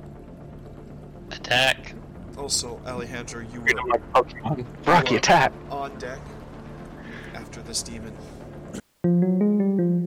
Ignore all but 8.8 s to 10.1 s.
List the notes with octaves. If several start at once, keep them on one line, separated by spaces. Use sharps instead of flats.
F3
F#3
G#3
G3
F3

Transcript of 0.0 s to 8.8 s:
Attack. Also, Alejandro, you You know, were like Pokemon. Rocky attack. on deck after this demon.